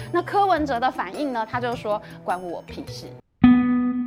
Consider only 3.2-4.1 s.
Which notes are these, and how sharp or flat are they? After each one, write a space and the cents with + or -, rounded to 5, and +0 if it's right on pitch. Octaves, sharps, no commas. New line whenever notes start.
B3 +0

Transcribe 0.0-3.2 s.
那柯文哲的反应呢？他就说：关我屁事。